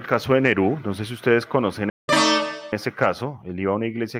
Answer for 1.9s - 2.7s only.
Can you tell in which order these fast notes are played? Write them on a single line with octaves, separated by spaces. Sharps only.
D5 D#4 A3